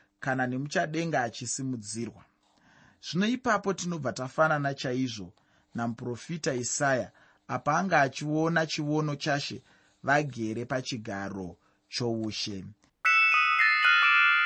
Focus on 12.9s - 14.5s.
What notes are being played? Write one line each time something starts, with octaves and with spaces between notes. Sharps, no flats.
E6 F#6 B6 C#7 E7
D#6 D#7
A6 A#6 C7
F6 F#6 D#7 E7 F#7
D6 D7 E7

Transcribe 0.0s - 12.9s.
kana nemuchadenga achisimudzirwa. Zvino ipapo tinobva tafanana chaizvo namuprofita isaya apa anga achiona chiono chashe vagere pachigaro choushe.